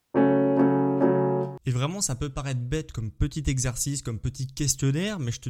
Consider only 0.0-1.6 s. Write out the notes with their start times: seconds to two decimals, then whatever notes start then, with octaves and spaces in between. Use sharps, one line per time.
0.14 C#3 F#3 A3 C#4
0.57 C#3 F#3 A3 C#4
1.01 C#3 F#3 A3 C#4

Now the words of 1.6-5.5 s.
Et vraiment, ça peut paraître bête comme petit exercice, comme petit questionnaire, mais je te